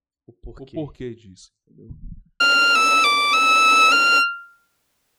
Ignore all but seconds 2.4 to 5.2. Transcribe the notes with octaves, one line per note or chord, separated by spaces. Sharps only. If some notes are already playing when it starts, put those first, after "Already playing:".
Already playing: F6
E6
D6
E6
F6